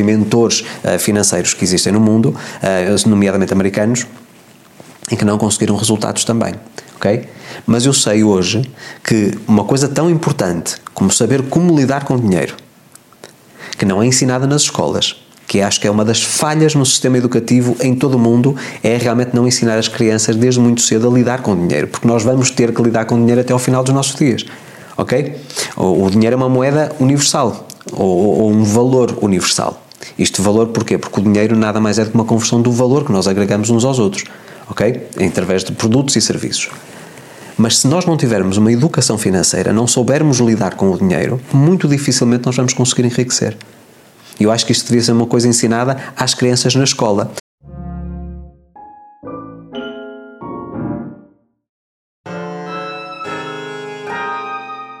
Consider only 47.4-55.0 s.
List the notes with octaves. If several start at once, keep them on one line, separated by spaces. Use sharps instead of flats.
C#2 F3
G#5
A1 B4 D6
A#3 C4 G#4 E5 F6 F#7
F1 A#1 B2 F4 A#5 C#6
G#1 D2 A#2 D#3 E3 G3
D3 F3 A3 D4
E4 C#5 F#5 E6
C3 D#3 G#3 A4
A3 F4 G5 A#5 D#6